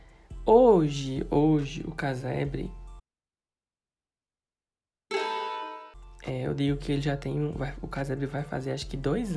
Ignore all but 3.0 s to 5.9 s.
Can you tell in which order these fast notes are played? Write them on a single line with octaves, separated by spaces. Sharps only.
A4 G#4 D#4 B4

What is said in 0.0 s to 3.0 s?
Hoje, hoje, o Casebre,